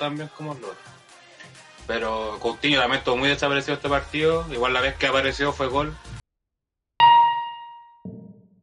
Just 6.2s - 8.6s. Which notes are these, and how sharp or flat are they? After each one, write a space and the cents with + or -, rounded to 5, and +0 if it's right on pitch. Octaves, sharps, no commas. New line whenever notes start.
A#5 +20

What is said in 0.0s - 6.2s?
tan bien como el otro. Pero Coutinho también estuvo muy desaparecido este partido. Igual la vez que apareció fue gol.